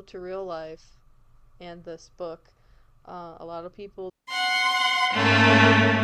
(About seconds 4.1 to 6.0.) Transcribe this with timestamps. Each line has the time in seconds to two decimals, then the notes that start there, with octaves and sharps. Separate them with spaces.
4.29 F#5 C6
5.12 G#2 A3 A#3 C#4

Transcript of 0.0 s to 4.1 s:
to real life and this book. Uh, a lot of people